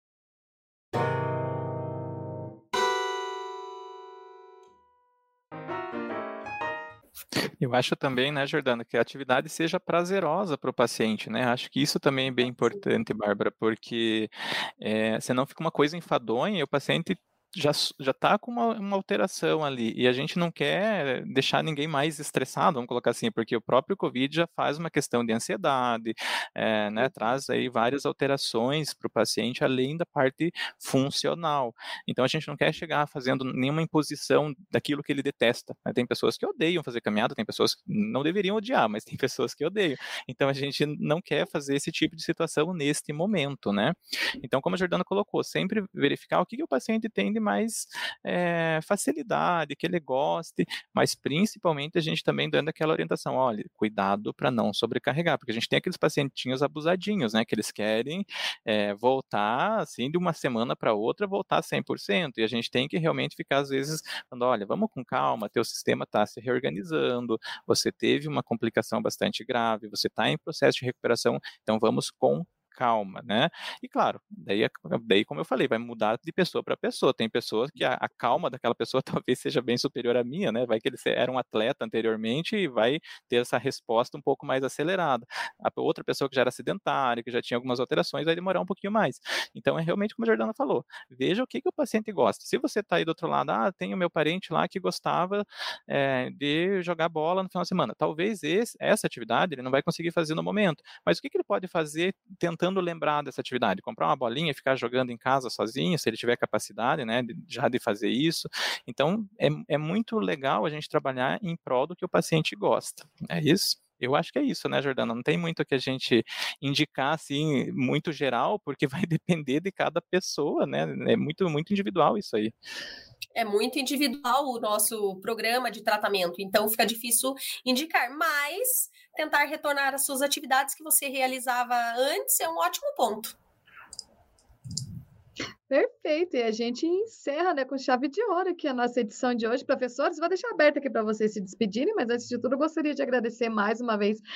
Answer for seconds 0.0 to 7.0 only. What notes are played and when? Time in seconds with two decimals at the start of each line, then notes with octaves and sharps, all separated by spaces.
0.93 G#2 C3 D#3 E3 G#3 C4
2.74 F#4 G4 A4 B4
5.52 D#3 C4
5.68 F4 F#4 E5 A#5
5.92 A#3 D4 F4
6.09 A3 C#4 D#4 E4 G4 A#4
6.46 G#5
6.61 A#4 D#5 G#5 A#5 C6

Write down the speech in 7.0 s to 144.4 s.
Eu acho também, né, Jordana, que a atividade seja prazerosa para o paciente, né? Acho que isso também é bem importante, Bárbara, porque é, senão fica uma coisa enfadonha e o paciente já já está com uma, uma, alteração ali e a gente não quer deixar ninguém mais estressado, vamos colocar assim, porque o próprio COVID já faz uma questão de ansiedade, é, né, traz aí várias alterações para o paciente além da parte funcional. Então a gente não quer chegar fazendo nenhuma imposição daquilo que ele detesta. Né? Tem pessoas que odeiam fazer caminhada, tem pessoas que não deveriam odiar, mas tem pessoas que odeiam. Então a gente não quer fazer esse tipo de situação neste momento, né? Então como a Jordana colocou, sempre verificar o que, que o paciente tem mais é, facilidade, que ele goste, mas principalmente a gente também dando aquela orientação, olha, cuidado para não sobrecarregar, porque a gente tem aqueles pacientinhos abusadinhos, né, que eles querem é, voltar, assim, de uma semana para outra, voltar 100%, e a gente tem que realmente ficar, às vezes, falando, olha, vamos com calma, teu sistema está se reorganizando, você teve uma complicação bastante grave, você está em processo de recuperação, então vamos com calma, né? E claro, daí, é, daí como eu falei, vai mudar de pessoa para pessoa. Tem pessoas que a, a, calma daquela pessoa talvez seja bem superior à minha, né? Vai que ele era um atleta anteriormente e vai ter essa resposta um pouco mais acelerada. A outra pessoa que já era sedentária, que já tinha algumas alterações, vai demorar um pouquinho mais. Então é realmente como a Jordana falou, veja o que, que o paciente gosta. Se você está aí do outro lado, ah, tem o meu parente lá que gostava é, de jogar bola no final de semana. Talvez esse, essa atividade ele não vai conseguir fazer no momento, mas o que, que ele pode fazer tentando tentando lembrar dessa atividade, comprar uma bolinha e ficar jogando em casa sozinho, se ele tiver capacidade, né, de, já de fazer isso. Então, é, é muito legal a gente trabalhar em prol do que o paciente gosta. É isso? Eu acho que é isso, né, Jordana? Não tem muito que a gente indicar assim, muito geral, porque vai depender de cada pessoa, né? É muito, muito individual isso aí. É muito individual o nosso programa de tratamento, então fica difícil indicar, mas tentar retornar às suas atividades que você realizava antes é um ótimo ponto. Perfeito, e a gente encerra né, com chave de ouro aqui a nossa edição de hoje. Professores, vou deixar aberto aqui para vocês se despedirem, mas antes de tudo, gostaria de agradecer mais uma vez